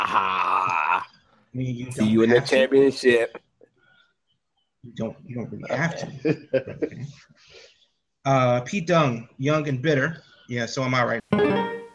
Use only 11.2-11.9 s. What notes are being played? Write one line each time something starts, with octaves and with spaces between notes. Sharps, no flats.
G#3
G#4
D4
G3
A#4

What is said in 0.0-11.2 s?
ha. I you See you in the have to. championship. You don't you don't really have to. Okay. Okay. Uh, Pete Dunne, Young and Bitter. Yeah, so am I right